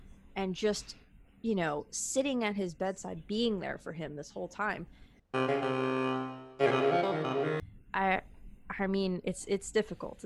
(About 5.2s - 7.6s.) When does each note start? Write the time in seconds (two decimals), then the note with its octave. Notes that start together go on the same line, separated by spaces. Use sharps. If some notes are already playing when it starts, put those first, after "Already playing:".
5.33 C3
5.48 C#3
5.62 C3
6.60 C#3
6.66 A#2
6.71 C3
6.81 C#3
6.91 F3
7.03 G3
7.13 D#3
7.24 C3
7.34 C#3
7.44 D#3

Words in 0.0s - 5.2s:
and just you know sitting at his bedside, being there for him this whole time.